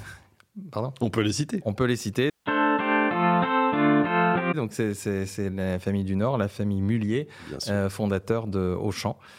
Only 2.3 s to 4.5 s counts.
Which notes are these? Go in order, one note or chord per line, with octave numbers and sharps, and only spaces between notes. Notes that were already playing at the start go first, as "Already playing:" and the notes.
A3 D4 A4 C5
A3 D4 G4 C5
F3 A3 F4 A4
C4 A4 C5
D3 A3 D4 F4
F3 A3 F4 A4 C5
F3 C4 G4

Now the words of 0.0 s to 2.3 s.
Pardon On peut les citer, On peut les citer.